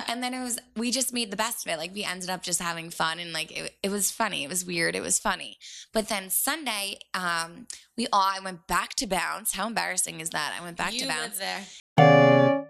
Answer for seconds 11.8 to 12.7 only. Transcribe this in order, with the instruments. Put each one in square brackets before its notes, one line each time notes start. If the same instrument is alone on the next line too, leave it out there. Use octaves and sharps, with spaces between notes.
[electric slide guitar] C3 B3 G#4 [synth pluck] D#3 F5 F#5 [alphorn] C#4 [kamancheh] D5